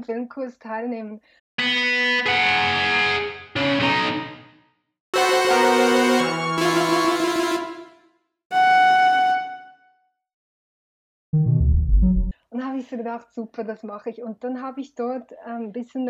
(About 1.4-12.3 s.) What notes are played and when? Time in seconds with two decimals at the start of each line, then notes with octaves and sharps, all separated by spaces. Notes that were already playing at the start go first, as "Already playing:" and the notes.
1.59 B3
2.26 G#4 F#5
3.56 C#3
3.79 B1 D#4
5.14 F#4 A4 C5 F#5 B5
5.50 B3 A#4
6.17 E3 C#6 F6
6.58 E4 F4
8.53 F#5
11.33 D#3
11.46 B2
11.60 D2
11.72 D1
11.88 G1
12.02 F#3
12.15 E1